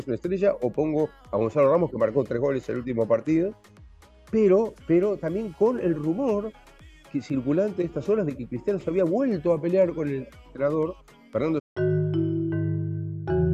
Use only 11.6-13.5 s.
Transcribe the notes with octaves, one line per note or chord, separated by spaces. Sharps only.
G#2 D#3 F#4
E4
G#2 D#3
E2 C#3 E3 F#4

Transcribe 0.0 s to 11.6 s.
es una estrella o pongo a Gonzalo Ramos que marcó tres goles el último partido? Pero, pero también con el rumor que circulante estas horas de que Cristiano se había vuelto a pelear con el entrenador Fernando